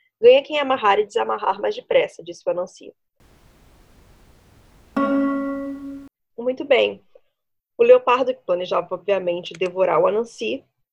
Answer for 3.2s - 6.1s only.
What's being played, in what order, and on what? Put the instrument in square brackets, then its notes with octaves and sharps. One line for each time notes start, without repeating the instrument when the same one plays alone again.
[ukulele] C#4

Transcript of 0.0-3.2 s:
Ganha quem amarrar e desamarrar mais depressa, disse o Anansi.